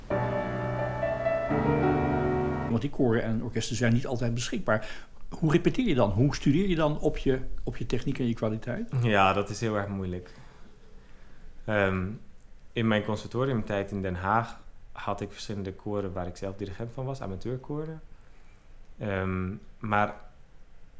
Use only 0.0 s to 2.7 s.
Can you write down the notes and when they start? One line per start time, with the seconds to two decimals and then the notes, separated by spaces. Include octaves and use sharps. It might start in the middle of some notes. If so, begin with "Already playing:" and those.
0.10 B1 B2 G3 D5
0.79 D5
1.02 E5
1.25 E5
1.48 E1 D2 D3
1.66 A#4
1.83 F#4